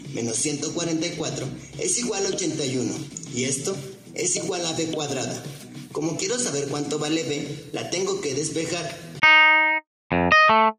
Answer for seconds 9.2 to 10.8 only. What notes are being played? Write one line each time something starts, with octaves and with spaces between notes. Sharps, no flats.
D#4
F2
D#5
A3